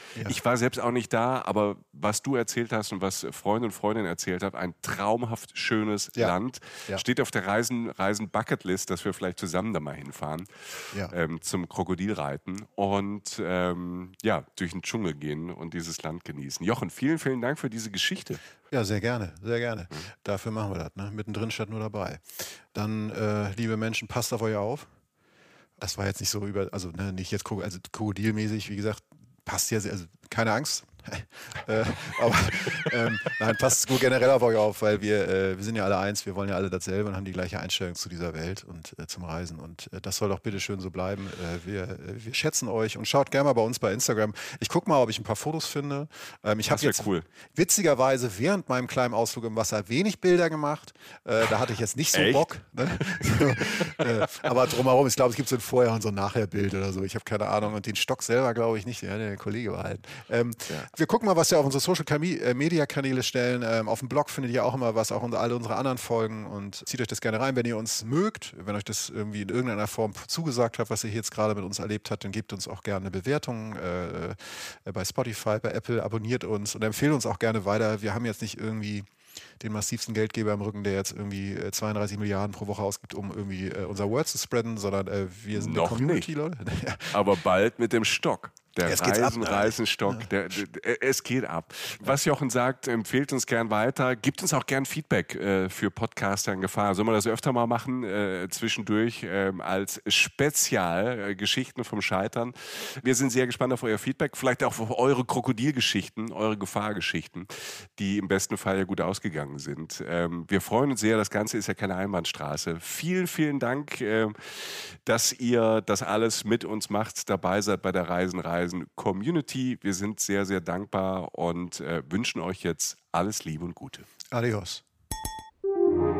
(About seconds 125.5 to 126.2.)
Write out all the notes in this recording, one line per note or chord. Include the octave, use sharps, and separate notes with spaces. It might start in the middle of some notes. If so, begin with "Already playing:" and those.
G4
F4
F2 D3 D#4
G#4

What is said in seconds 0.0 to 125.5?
Ja. Ich war selbst auch nicht da, aber was du erzählt hast und was Freunde und Freundinnen erzählt haben, ein traumhaft schönes ja. Land. Ja. Steht auf der Reisen, Reisen Bucketlist, dass wir vielleicht zusammen da mal hinfahren ähm, zum Krokodilreiten und ähm, ja, durch den Dschungel gehen und dieses Land genießen. Jochen, vielen, vielen Dank für diese Geschichte. Ja, sehr gerne, sehr gerne. Mhm. Dafür machen wir das. Ne? Mittendrin statt nur dabei. Dann, äh, liebe Menschen, passt auf euch auf. Das war jetzt nicht so über, also ne, nicht jetzt also krokodilmäßig, wie gesagt, passt ja, also keine Angst, äh, aber ähm, nein, passt nur generell auf euch auf, weil wir, äh, wir sind ja alle eins, wir wollen ja alle dasselbe und haben die gleiche Einstellung zu dieser Welt und äh, zum Reisen. Und äh, das soll doch bitte schön so bleiben. Äh, wir, äh, wir schätzen euch und schaut gerne mal bei uns bei Instagram. Ich gucke mal, ob ich ein paar Fotos finde. Ähm, ich habe jetzt cool. witzigerweise während meinem kleinen Ausflug im Wasser wenig Bilder gemacht. da hatte ich jetzt nicht so Echt? Bock. Ne? aber drumherum, ich glaube, es gibt so ein Vorher- und so ein Nachher-Bild oder so. Ich habe keine Ahnung. Und den Stock selber glaube ich nicht. Ja, der Kollege behalten. Ähm, ja wir gucken mal, was wir auf unsere Social äh, Media Kanäle stellen. Ähm, auf dem Blog findet ihr auch immer was, auch unter alle unsere anderen Folgen und zieht euch das gerne rein, wenn ihr uns mögt, wenn euch das irgendwie in irgendeiner Form zugesagt hat, was ihr jetzt gerade mit uns erlebt habt, dann gebt uns auch gerne eine Bewertung äh, äh, bei Spotify, bei Apple, abonniert uns und empfehlt uns auch gerne weiter. Wir haben jetzt nicht irgendwie den massivsten Geldgeber im Rücken, der jetzt irgendwie 32 äh, Milliarden pro Woche ausgibt, um irgendwie äh, unser Word zu spreaden, sondern äh, wir sind Noch eine Community, nicht. Leute. Aber bald mit dem Stock. Der es Reisen, ab, Reisenstock, ja. der, der, es geht ab. Was Jochen sagt, empfehlt uns gern weiter. Gibt uns auch gern Feedback äh, für Podcaster in Gefahr. Sollen wir das öfter mal machen, äh, zwischendurch äh, als Spezial, äh, Geschichten vom Scheitern. Wir sind sehr gespannt auf euer Feedback, vielleicht auch auf eure Krokodilgeschichten, eure Gefahrgeschichten, die im besten Fall ja gut ausgegangen sind. Ähm, wir freuen uns sehr, das Ganze ist ja keine Einbahnstraße. Vielen, vielen Dank, äh, dass ihr das alles mit uns macht, dabei seid bei der Reisen, Reisen Reisen Community. Wir sind sehr, sehr dankbar und äh, wünschen euch jetzt alles Liebe und Gute. Adios.